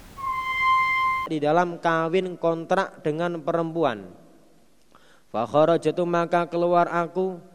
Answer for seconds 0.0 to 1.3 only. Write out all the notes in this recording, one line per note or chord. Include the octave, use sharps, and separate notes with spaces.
C6